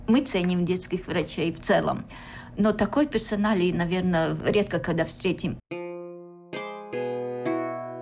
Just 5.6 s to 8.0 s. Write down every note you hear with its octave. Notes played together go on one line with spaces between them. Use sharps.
F3
G#3 C5 B5 D6
B2 G#4
E4 F#4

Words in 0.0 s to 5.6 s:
Мы ценим детских врачей в целом. Но такой персоналии, наверное, редко когда встретим.